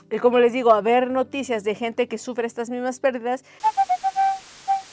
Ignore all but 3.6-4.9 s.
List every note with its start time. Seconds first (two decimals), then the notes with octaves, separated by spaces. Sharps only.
3.64 A5
3.77 G5
3.89 F#5
4.03 G5
4.16 G5
4.68 G5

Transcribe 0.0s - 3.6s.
como les digo, a ver noticias de gente que sufre estas mismas pérdidas,